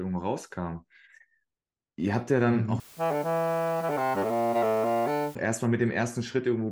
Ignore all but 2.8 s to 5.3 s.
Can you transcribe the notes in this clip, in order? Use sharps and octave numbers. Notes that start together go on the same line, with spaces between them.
E3
D3
E3
E3
D3
C3
G2
A2
A#2
A#2
A2
A#2
D3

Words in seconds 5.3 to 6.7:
Mhm. erstmal mit dem ersten Schritt irgendwo